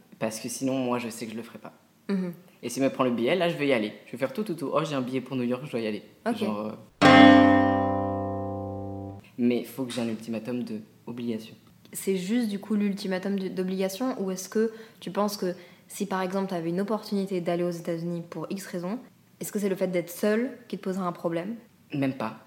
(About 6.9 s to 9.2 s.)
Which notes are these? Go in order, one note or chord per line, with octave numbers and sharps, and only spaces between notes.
G2 C4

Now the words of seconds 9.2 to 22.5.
mais il faut que j'ai un ultimatum de obligation. c'est juste du coup l'ultimatum d'obligation ou est-ce que tu penses que si par exemple tu avais une opportunité d'aller aux États-Unis pour X raison, est-ce que c'est le fait d'être seul qui te poserait un problème? Même pas.